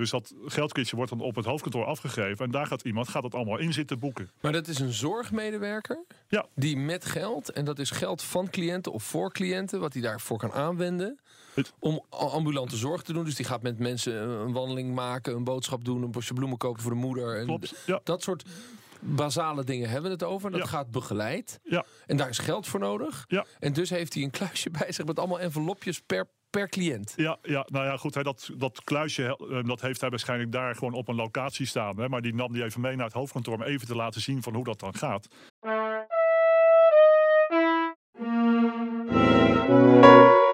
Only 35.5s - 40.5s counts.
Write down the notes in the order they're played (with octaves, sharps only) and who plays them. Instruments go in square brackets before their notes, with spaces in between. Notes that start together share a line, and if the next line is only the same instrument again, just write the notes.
[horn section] A3
E5
D#5
E4
[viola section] A#3
[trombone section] B1 E2 A2 [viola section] C4 A#4 E5
[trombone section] B2 C#4 [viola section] F#4 B4
[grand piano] A#4 C#5 B5